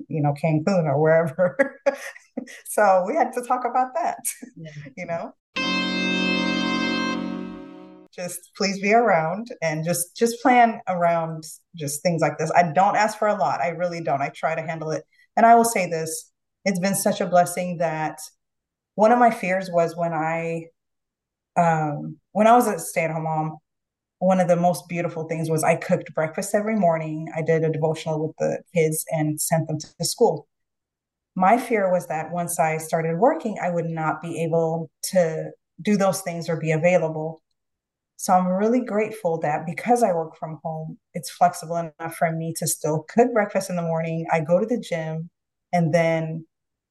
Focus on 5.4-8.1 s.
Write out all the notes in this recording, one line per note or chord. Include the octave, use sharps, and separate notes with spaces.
F#1 F#3 D#4 C5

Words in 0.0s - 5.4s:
you know Cancun or wherever. so we had to talk about that. Yeah. you know,